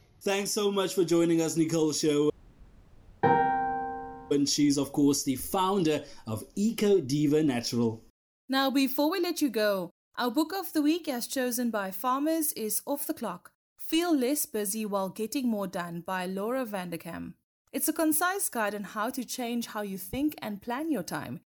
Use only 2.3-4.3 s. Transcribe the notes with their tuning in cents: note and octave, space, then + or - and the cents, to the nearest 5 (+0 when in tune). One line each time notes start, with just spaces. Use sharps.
C4 +0 A#4 +0 G5 +0